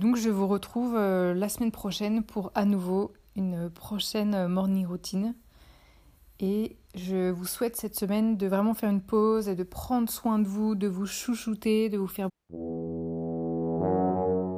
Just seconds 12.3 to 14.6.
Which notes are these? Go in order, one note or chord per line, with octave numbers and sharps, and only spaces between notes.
E2
F#2
F#2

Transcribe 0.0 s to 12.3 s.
donc je vous retrouve euh, la semaine prochaine pour à nouveau une prochaine morning routine. Et je vous souhaite cette semaine de vraiment faire une pause et de prendre soin de vous, de vous chouchouter, de vous faire